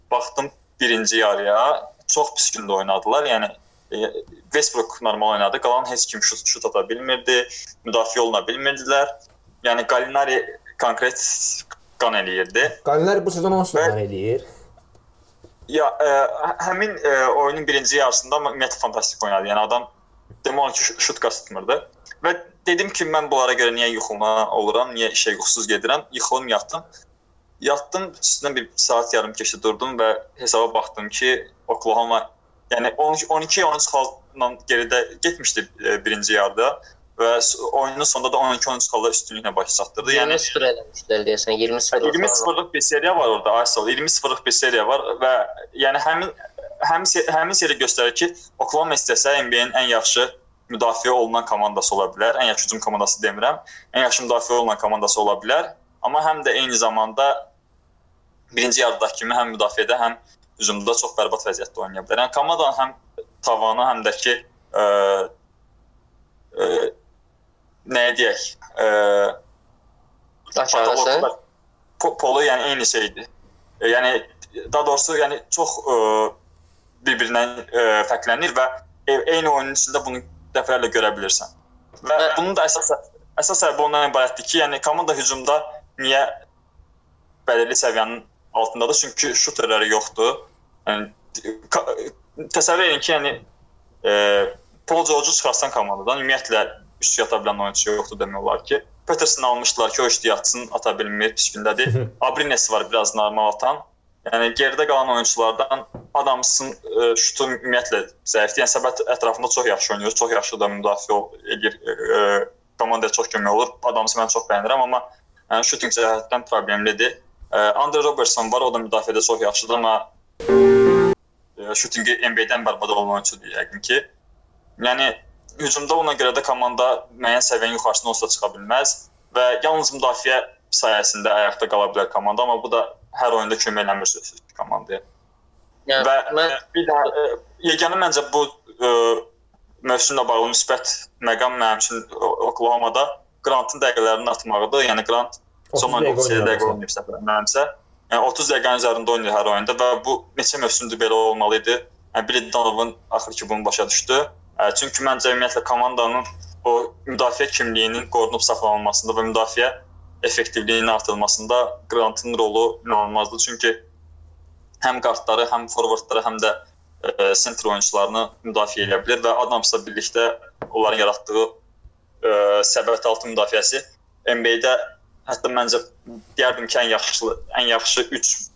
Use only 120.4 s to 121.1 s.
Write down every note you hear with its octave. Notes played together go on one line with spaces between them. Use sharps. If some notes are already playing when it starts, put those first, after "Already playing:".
Already playing: A#4
A#2 G4
F3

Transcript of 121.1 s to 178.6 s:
e, şutingi NBA-dən bərbad olan oyunçudur yəqin ki. Yəni hücumda ona görə də komanda müəyyən səviyyənin yuxarısına olsa çıxa bilməz və yalnız müdafiə sayəsində ayaqda qala bilər komanda, amma bu da hər oyunda kömək eləmir sözsüz komandaya. Yəni, Və mən bir də e, yeganə məncə bu e, mövsümlə bağlı müsbət məqam mənim üçün Oklahoma-da Grantın dəqiqələrini atmağıdır. Yəni Grant 30 son dəqiqə 30 dəqiqə oynayıb səfər mənimsə. Yəni 30 dəqiqənin üzərində oynayır hər oyunda və bu neçə mövsümdür belə olmalı idi. Yəni Billy Donovan axır ki bunu başa düşdü. Çünki məncə ümumiyyətlə komandanın o müdafiə kimliyinin qorunub saxlanılmasında və müdafiə effektivliyinin artırılmasında Grantın rolu inanılmazdır. Çünki həm qartları, həm forvardları, həm də e, sentr oyunçularını müdafiə edə bilər və Adamsla birlikdə onların yaratdığı e, səbət altı müdafiəsi NBA-də hətta məncə deyərdim ki, ən yaxşı ən yaxşı 3